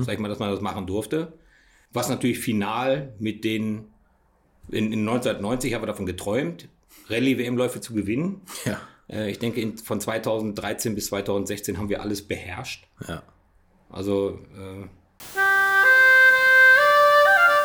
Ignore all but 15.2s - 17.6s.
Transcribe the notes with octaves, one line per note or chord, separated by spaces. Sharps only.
G4
C5
C5
D5
G5
F5
D5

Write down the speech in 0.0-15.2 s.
sag ich mal, dass man das machen durfte was natürlich final mit den, in, in 1990 haben wir davon geträumt, Rallye-WM-Läufe zu gewinnen. Ja. Äh, ich denke, in, von 2013 bis 2016 haben wir alles beherrscht. Ja. Also, äh,